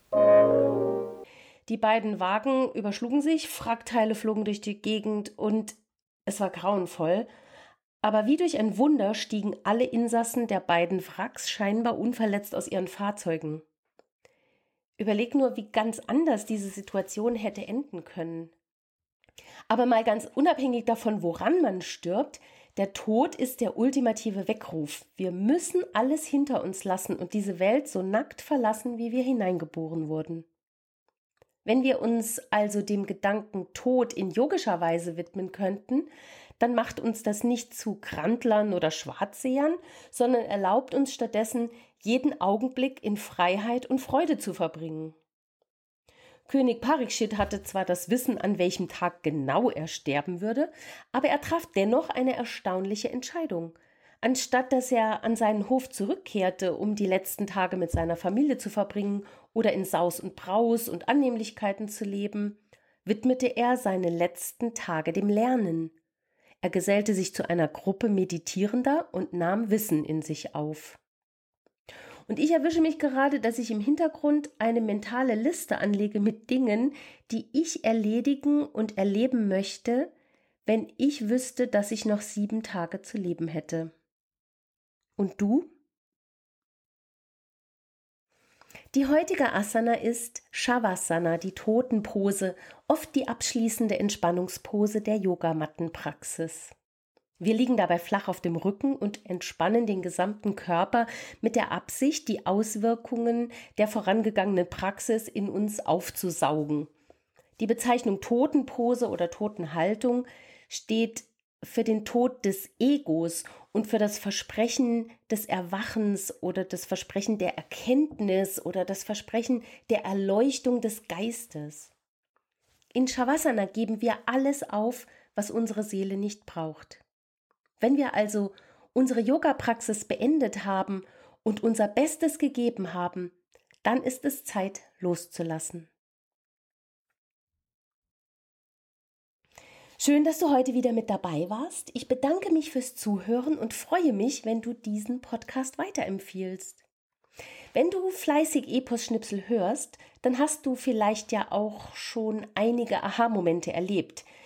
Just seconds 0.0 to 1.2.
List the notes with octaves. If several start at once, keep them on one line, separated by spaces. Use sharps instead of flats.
A#2 G#3 C#4 C5 D#5
A#4 C#5
G4 A#4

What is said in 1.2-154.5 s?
Die beiden Wagen überschlugen sich, Frackteile flogen durch die Gegend und es war grauenvoll. Aber wie durch ein Wunder stiegen alle Insassen der beiden Wracks scheinbar unverletzt aus ihren Fahrzeugen. Überleg nur, wie ganz anders diese Situation hätte enden können. Aber mal ganz unabhängig davon, woran man stirbt, der Tod ist der ultimative Weckruf. Wir müssen alles hinter uns lassen und diese Welt so nackt verlassen, wie wir hineingeboren wurden. Wenn wir uns also dem Gedanken Tod in yogischer Weise widmen könnten, dann macht uns das nicht zu Grandlern oder Schwarzsehern, sondern erlaubt uns stattdessen, jeden Augenblick in Freiheit und Freude zu verbringen. König Parikshit hatte zwar das Wissen, an welchem Tag genau er sterben würde, aber er traf dennoch eine erstaunliche Entscheidung. Anstatt dass er an seinen Hof zurückkehrte, um die letzten Tage mit seiner Familie zu verbringen oder in Saus und Braus und Annehmlichkeiten zu leben, widmete er seine letzten Tage dem Lernen. Er gesellte sich zu einer Gruppe Meditierender und nahm Wissen in sich auf. Und ich erwische mich gerade, dass ich im Hintergrund eine mentale Liste anlege mit Dingen, die ich erledigen und erleben möchte, wenn ich wüsste, dass ich noch sieben Tage zu leben hätte. Und du? Die heutige Asana ist Shavasana, die Totenpose, oft die abschließende Entspannungspose der Yogamattenpraxis. Wir liegen dabei flach auf dem Rücken und entspannen den gesamten Körper mit der Absicht, die Auswirkungen der vorangegangenen Praxis in uns aufzusaugen. Die Bezeichnung Totenpose oder Totenhaltung steht für den Tod des Egos und für das Versprechen des Erwachens oder das Versprechen der Erkenntnis oder das Versprechen der Erleuchtung des Geistes. In Shavasana geben wir alles auf, was unsere Seele nicht braucht. Wenn wir also unsere Yoga-Praxis beendet haben und unser Bestes gegeben haben, dann ist es Zeit loszulassen. Schön, dass du heute wieder mit dabei warst. Ich bedanke mich fürs Zuhören und freue mich, wenn du diesen Podcast weiterempfiehlst. Wenn du fleißig Epos-Schnipsel hörst, dann hast du vielleicht ja auch schon einige Aha-Momente erlebt,